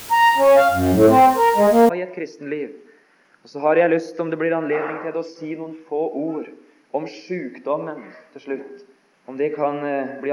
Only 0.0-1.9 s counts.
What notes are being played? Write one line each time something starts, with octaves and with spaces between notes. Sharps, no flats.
A#5
C#4
F5
F#2
A2
C4
A#4
G#3
A#3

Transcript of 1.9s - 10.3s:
i et kristenliv. Og Så har jeg lyst, om det blir anledning til å si noen få ord om sykdommen til slutt. Om det kan eh, bli